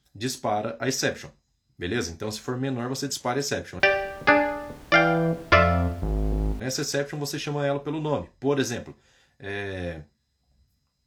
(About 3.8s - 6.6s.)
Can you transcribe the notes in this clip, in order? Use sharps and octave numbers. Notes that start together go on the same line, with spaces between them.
G4 D5
D4 G#4
E3 D5 F5 G5
F2 F4 D5 E5
G#1